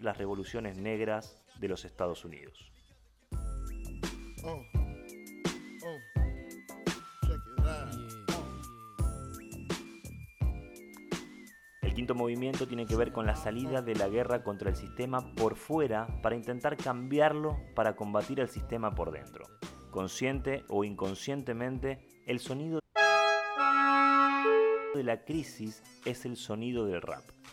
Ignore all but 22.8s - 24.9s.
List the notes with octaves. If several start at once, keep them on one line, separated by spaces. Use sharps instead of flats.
G#4 E5 G#5
C#4 E6
A4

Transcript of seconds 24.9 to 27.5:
de la crisis es el sonido del rap.